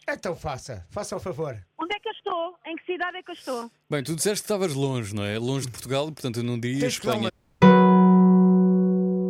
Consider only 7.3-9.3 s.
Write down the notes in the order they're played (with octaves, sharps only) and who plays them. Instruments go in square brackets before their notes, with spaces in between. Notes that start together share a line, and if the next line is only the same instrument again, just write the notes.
[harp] F#3 B4